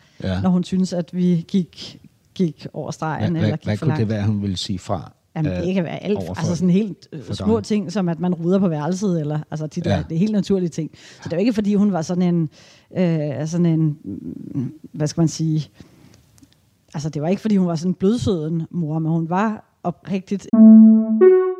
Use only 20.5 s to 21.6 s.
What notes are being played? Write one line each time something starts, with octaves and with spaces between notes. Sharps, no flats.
A3
F#4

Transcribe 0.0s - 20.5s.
Ja. når hun synes, at vi gik, gik over stregen Hvad, eller hvad, gik hvad for kunne langt. det være, hun ville sige fra? Jamen, øh, det kan være alt. Altså sådan helt øh, for små ting, som at man ruder på værelset, eller altså de der, Ja. det er helt naturlige ting. Så det er jo ikke, fordi hun var sådan en, øh, sådan en, mm, hvad skal man sige, altså det var ikke, fordi hun var sådan en blødsøden mor, men hun var oprigtigt